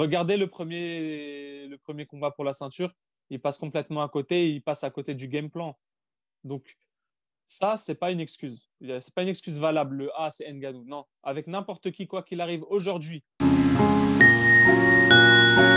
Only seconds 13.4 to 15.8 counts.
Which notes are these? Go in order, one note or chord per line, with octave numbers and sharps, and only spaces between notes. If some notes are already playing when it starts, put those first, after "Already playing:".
Already playing: F2 C#3 G#3
C#3 G#3
A#2 A#6
F#3 C#4 F4
A#2 F#6
F#3 C#4 F4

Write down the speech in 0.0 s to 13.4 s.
Regardez le premier, le premier combat pour la ceinture, il passe complètement à côté, il passe à côté du game plan. Donc, ça, c'est pas une excuse. C'est pas une excuse valable. Le A, c'est Nganou. Non, avec n'importe qui, quoi qu'il arrive aujourd'hui